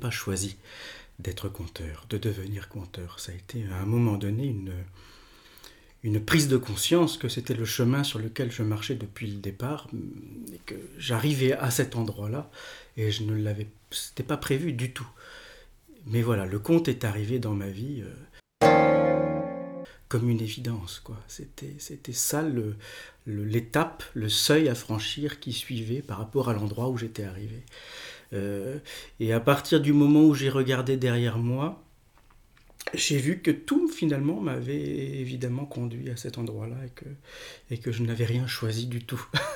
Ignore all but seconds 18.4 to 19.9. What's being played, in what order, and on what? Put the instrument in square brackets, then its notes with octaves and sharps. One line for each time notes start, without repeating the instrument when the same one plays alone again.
[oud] D#2 [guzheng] F3 C#4 F4 [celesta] A#4 D5 G5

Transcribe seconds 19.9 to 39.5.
comme une évidence quoi. C'était c'était ça l'étape, le, seuil à franchir qui suivait par rapport à l'endroit où j'étais arrivé. Euh, et à partir du moment où j'ai regardé derrière moi, j'ai vu que tout finalement m'avait évidemment conduit à cet endroit-là et que, et que je n'avais rien choisi du tout,